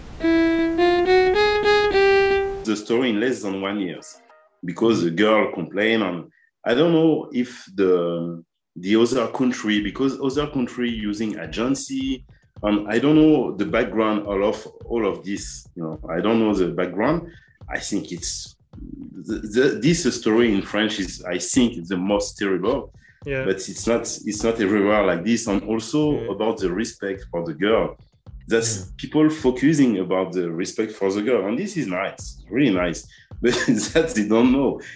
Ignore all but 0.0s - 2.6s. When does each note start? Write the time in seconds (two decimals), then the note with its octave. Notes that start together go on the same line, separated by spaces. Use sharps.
0.21 E4
0.79 F4
1.07 F#4
1.36 G#4
1.65 G#4
1.93 G4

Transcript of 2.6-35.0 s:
the story in less than one year because the girl complained and I don't know if the the other country because other country using agency um, I don't know the background all of all of this you know I don't know the background. I think it's the, the, this story in French is I think the most terrible. Yeah. but it's not it's not everywhere like this. And also Yeah. about the respect for the girl. That's people focusing about the respect for the girl. And this is nice really nice. But that they don't know